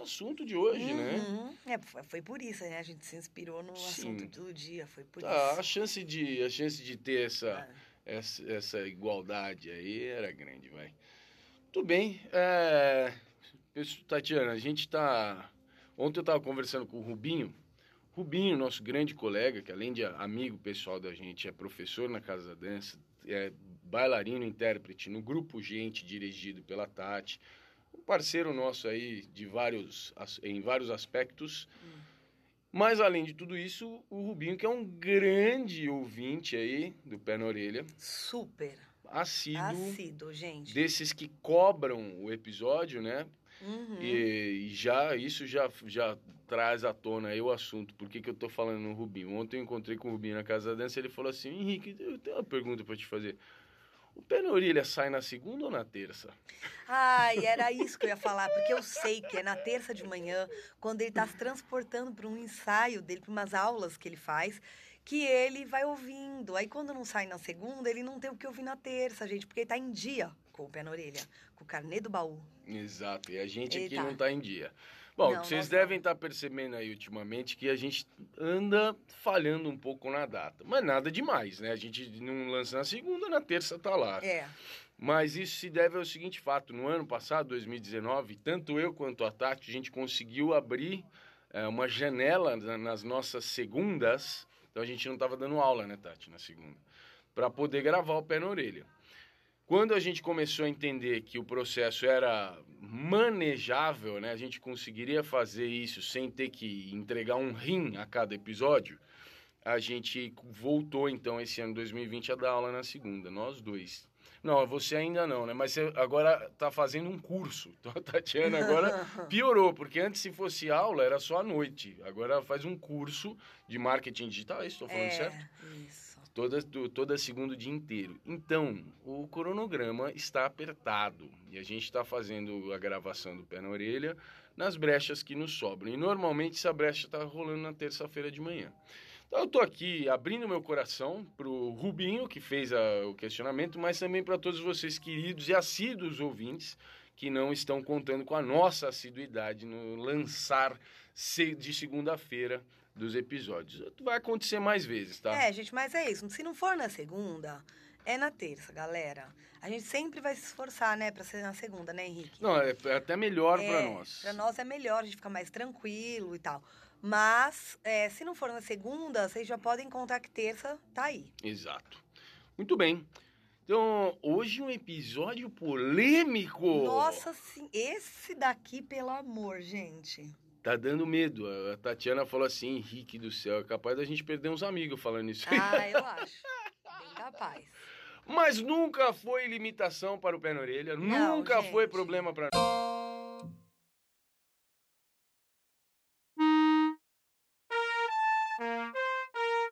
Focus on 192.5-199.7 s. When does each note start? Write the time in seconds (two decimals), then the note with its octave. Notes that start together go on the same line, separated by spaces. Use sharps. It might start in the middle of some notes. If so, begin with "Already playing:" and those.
192.53 A#3 C5 F5
196.39 D#4
197.71 A#4
198.09 A5
198.60 A#3
198.95 C5
199.35 A#4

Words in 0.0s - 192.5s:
assunto de hoje, né? Uhum. É, foi por isso, né? A gente se inspirou no Sim. assunto do dia. Foi por Tá, isso. a chance de a chance de ter essa, É. essa essa igualdade aí era grande, vai. Tudo bem. É... Tatiana, a gente tá ontem eu tava conversando com o Rubinho. Rubinho, nosso grande colega, que além de amigo pessoal da gente, é professor na Casa da Dança, é bailarino intérprete no grupo Gente, dirigido pela Tati. Um parceiro nosso aí de vários, em vários aspectos. Mas além de tudo isso, o Rubinho, que é um grande ouvinte aí do Pé na Orelha, Super. assíduo, Ácido, gente. desses que cobram o episódio, né? Uhum. E, e já isso já, já traz à tona aí o assunto. Por que, que eu tô falando no Rubinho? Ontem eu encontrei com o Rubinho na casa da dança e ele falou assim: Henrique, eu tenho uma pergunta pra te fazer. O pé na orelha sai na segunda ou na terça? Ai, era isso que eu ia falar, porque eu sei que é na terça de manhã, quando ele tá se transportando para um ensaio dele, para umas aulas que ele faz, que ele vai ouvindo. Aí quando não sai na segunda, ele não tem o que ouvir na terça, gente, porque ele tá em dia com o pé na orelha, com o carnê do baú. Exato, e a gente aqui Eita. não tá em dia. Bom, Não, vocês devem estar percebendo aí ultimamente que a gente anda falhando um pouco na data. Mas nada demais, né? A gente não lança na segunda, na terça tá lá. É. Mas isso se deve ao seguinte fato: no ano passado, 2019, tanto eu quanto a Tati, a gente conseguiu abrir é, uma janela na- nas nossas segundas. Então a gente não estava dando aula, né, Tati, na segunda, para poder gravar o pé na orelha. Quando a gente começou a entender que o processo era manejável, né, a gente conseguiria fazer isso sem ter que entregar um rim a cada episódio, a gente voltou então esse ano 2020 a dar aula na segunda, nós dois. Não, você ainda não, né? Mas você agora tá fazendo um curso. Então a Tatiana agora piorou, porque antes se fosse aula era só à noite. Agora faz um curso de marketing digital, é isso? Estou falando é, certo? isso. Toda, to- toda segunda o dia inteiro. Então, o cronograma está apertado e a gente está fazendo a gravação do pé na orelha nas brechas que nos sobram. E normalmente essa brecha está rolando na terça-feira de manhã. Então eu estou aqui abrindo meu coração para o Rubinho, que fez a- o questionamento, mas também para todos vocês queridos e assíduos ouvintes que não estão contando com a nossa assiduidade no lançar de segunda-feira dos episódios. Vai acontecer mais vezes, tá? É, gente, mas é isso. Se não for na segunda, é na terça, galera. A gente sempre vai se esforçar, né, pra ser na segunda, né, Henrique? Não, é é até melhor É, pra nós. Pra nós é melhor, a gente fica mais tranquilo e tal. Mas, é, se não for na segunda, vocês já podem contar que terça tá aí. Exato. Muito bem. Então, hoje um episódio polêmico. Nossa, sim, esse daqui, pelo amor, gente. Tá dando medo. A Tatiana falou assim, Henrique do céu, é capaz da gente perder uns amigos falando isso. Ah, eu acho. Bem capaz. Mas nunca foi limitação para o pé na orelha, Não, nunca gente. foi problema para